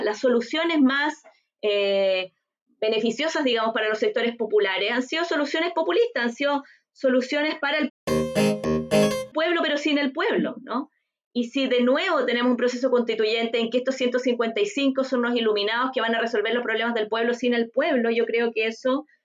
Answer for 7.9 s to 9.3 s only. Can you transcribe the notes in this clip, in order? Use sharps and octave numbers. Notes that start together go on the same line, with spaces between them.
D#2 C5
D#3 G#3 C4 D#4
D#2
D#3 G#3 C4 D#4
C#5
C5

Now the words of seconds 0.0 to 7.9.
Las soluciones más eh, beneficiosas, digamos, para los sectores populares han sido soluciones populistas, han sido soluciones para el